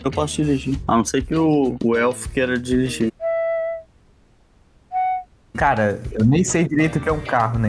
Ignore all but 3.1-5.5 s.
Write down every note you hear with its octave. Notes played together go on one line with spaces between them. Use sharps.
E5
F#5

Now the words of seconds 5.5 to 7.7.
Cara, eu nem sei direito o que é um carro, né?